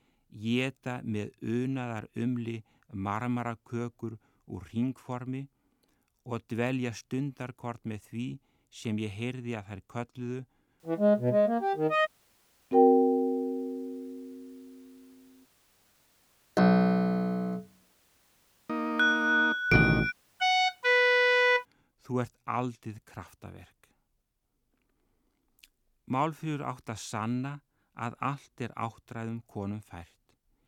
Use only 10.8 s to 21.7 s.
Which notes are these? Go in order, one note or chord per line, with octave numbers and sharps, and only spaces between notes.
E3
G#3
B2
G#3
A#3
G4
D#3
D#5
C4 F#4 A#4 G5
B1
A#3 D#4
F#6
A1 B2 D3 D#3 D7
F#5
B4